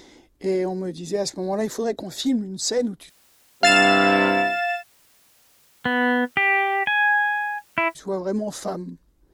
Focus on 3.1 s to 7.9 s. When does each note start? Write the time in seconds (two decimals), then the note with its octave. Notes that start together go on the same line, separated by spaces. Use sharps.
3.63 G2 C3 E4 F5 A6 E7
5.85 B3
6.37 G4
6.87 G#5
7.78 E4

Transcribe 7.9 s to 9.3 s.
sois vraiment femme.